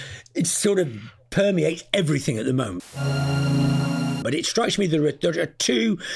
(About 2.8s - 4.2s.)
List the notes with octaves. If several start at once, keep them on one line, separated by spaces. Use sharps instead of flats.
E2 C#3 F6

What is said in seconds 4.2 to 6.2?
But it strikes me there are, there are two.